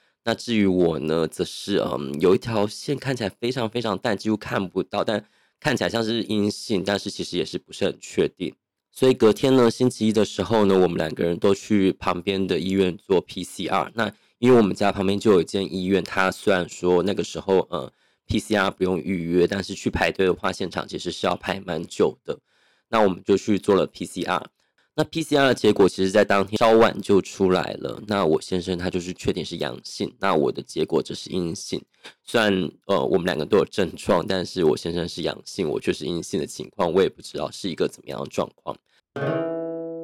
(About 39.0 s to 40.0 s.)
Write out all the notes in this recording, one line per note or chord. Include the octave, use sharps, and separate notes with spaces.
C#3
D#3
E3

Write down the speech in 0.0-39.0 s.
那至于我呢，则是嗯，有一条线看起来非常非常淡，几乎看不到，但看起来像是阴性，但是其实也是不是很确定。所以隔天呢，星期一的时候呢，我们两个人都去旁边的医院做 PCR。那因为我们家旁边就有一间医院，它虽然说那个时候呃 PCR 不用预约，但是去排队的话，现场其实是要排蛮久的。那我们就去做了 PCR。那 PCR 的结果其实，在当天稍晚就出来了。那我先生他就是确定是阳性，那我的结果就是阴性。虽然呃我们两个都有症状，但是我先生是阳性，我却是阴性的情况，我也不知道是一个怎么样的状况。